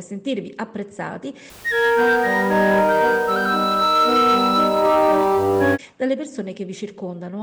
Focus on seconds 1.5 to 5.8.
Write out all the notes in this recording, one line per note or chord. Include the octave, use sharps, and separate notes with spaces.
A#6
A#4 G#6
B3 G6
G3 A#6
D#4 G#6
A#4
G6
B3
G3 E6
G6
E6
D#4
A#4
B3
G3
D#4
G4
G3
G2
C#4 G#6